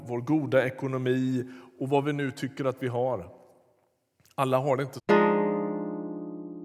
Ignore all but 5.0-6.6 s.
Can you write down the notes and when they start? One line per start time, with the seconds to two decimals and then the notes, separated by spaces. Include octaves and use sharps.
5.09 F3 G#3 D4 D#4